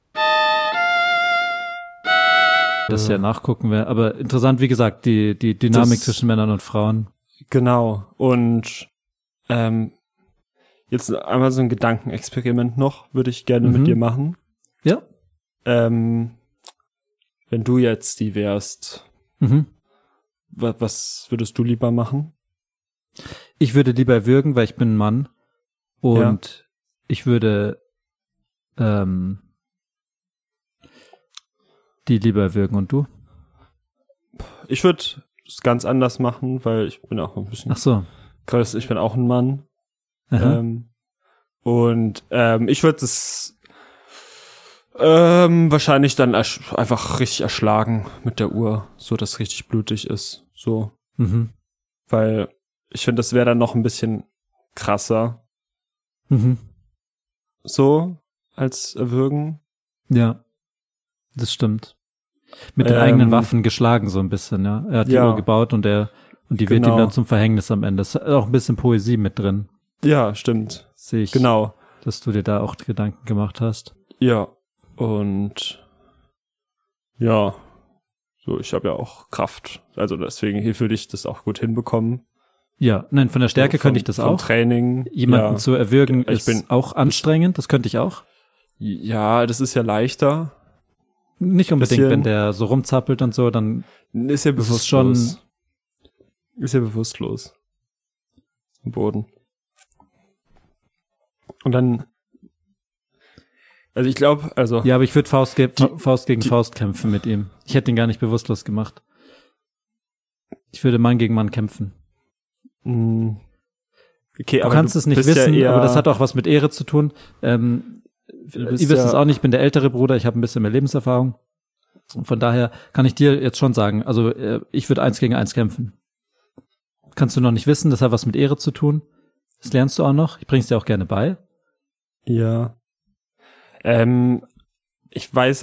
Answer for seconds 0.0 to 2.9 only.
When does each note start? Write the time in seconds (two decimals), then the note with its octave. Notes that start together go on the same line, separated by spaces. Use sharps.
0.17 D#5 A5
0.75 F5
2.06 E5 F#5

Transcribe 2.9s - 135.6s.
das Äh. ja nachgucken. wer- Aber interessant, wie gesagt, die, die Dynamik Das- zwischen Männern und Frauen. genau. Und ähm, jetzt einmal so ein Gedankenexperiment noch, würde ich gerne Mhm. mit dir machen. Ja. Ähm, wenn du jetzt die wärst, Mhm. wa was würdest du lieber machen? Ich würde lieber würgen, weil ich bin ein Mann. Und ich würde ähm, die lieber würgen. Und du? Ich würde es ganz anders machen, weil ich bin auch ein bisschen Ach so. größer. Ich bin auch ein Mann. Ähm, und ähm, ich würde es ähm, wahrscheinlich dann einfach richtig erschlagen mit der Uhr, so dass richtig blutig ist. So, mhm. weil ich finde, das wäre dann noch ein bisschen krasser, Mhm. so als Erwürgen. Ja. Das stimmt. Mit den Ähm, eigenen Waffen geschlagen so ein bisschen, ja. Er hat die ja. Uhr gebaut und er und die wird Genau. ihm dann zum Verhängnis am Ende. Ist auch ein bisschen Poesie mit drin. Ja, stimmt. Sehe ich, Genau. dass du dir da auch Gedanken gemacht hast. Ja. Und ja, so ich habe ja auch Kraft. Also deswegen hier würde ich das auch gut hinbekommen. Ja, nein, von der Stärke Vom- könnte ich das auch. Training. Jemanden ja. zu erwürgen Ich ist bin- auch anstrengend, das könnte ich auch. Ja, das ist ja leichter. Nicht unbedingt, wenn der so rumzappelt und so, dann Ist ja Das ist bewusstlos. Ist ja bewusstlos. Am Boden. Und dann. Also ich glaube, also. Ja, aber ich würde Faust, ge Die- Faust gegen die- Faust kämpfen mit ihm. Ich hätte ihn gar nicht bewusstlos gemacht. Ich würde Mann gegen Mann kämpfen. mh, Okay, Du aber kannst du es nicht wissen, ja aber das hat auch was mit Ehre zu tun. Ähm, ihr bist wisst ja- es auch nicht, ich bin der ältere Bruder, ich habe ein bisschen mehr Lebenserfahrung. Und von daher kann ich dir jetzt schon sagen, also äh, ich würde eins gegen eins kämpfen. Kannst du noch nicht wissen, das hat was mit Ehre zu tun. Das lernst du auch noch. Ich bring's dir auch gerne bei. Ja. Ähm, ich weiß